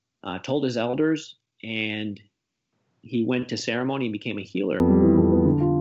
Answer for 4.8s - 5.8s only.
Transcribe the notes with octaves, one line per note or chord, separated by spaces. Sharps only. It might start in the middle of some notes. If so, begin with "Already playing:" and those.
Already playing: F2 B3
G3
E3
F2
B3
D3
F4